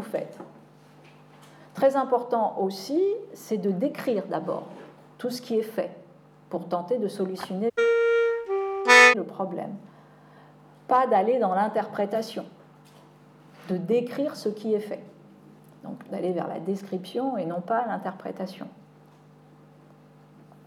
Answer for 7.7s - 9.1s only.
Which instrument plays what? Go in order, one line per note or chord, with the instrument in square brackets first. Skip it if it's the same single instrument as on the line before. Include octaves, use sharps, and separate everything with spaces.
[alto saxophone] A#4
G4
[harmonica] B3 [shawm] A4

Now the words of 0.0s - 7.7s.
faites? Très important aussi, c'est de décrire d'abord tout ce qui est fait pour tenter de solutionner